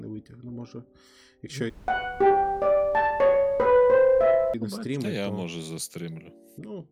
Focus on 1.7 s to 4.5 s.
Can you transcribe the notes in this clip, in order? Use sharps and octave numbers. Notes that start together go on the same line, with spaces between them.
F#5
G4
D5
A5
C#5
B4
C5
E5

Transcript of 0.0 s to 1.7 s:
не витягну. Може, якщо Ну,